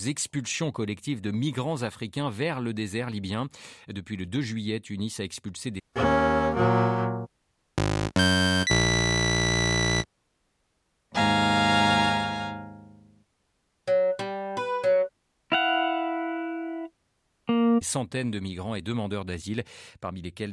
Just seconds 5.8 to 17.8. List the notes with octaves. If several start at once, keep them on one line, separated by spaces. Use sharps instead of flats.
D#2 C#4
A#2 F#3
G#1
F#2 G6
A#1 B6
D#2 G#2 F5 G#5 A#5
F#3
G3
B4
F#3
E4 F5 F#5
A#3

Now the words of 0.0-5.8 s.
expulsions collectives de migrants africains vers le désert libyen. Depuis le 2 juillet, Tunis a expulsé des